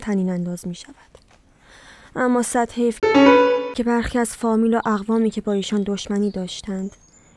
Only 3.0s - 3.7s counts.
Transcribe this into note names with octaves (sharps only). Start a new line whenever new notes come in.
A4
C#4
B4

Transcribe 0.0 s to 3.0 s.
تنین انداز می شود اما صد حیف